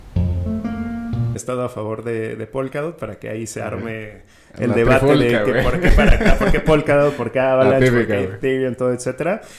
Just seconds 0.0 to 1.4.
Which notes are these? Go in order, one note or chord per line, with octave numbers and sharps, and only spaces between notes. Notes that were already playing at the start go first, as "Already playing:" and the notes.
F2
A3
A#3
A#2